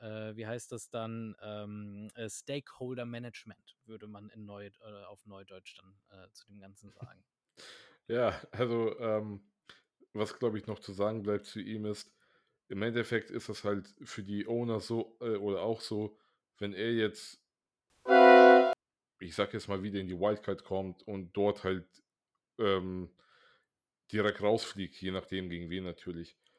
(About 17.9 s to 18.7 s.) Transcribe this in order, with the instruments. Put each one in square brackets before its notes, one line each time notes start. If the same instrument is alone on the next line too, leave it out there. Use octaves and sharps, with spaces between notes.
[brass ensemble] C4 F#4 B4 [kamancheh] E5 F5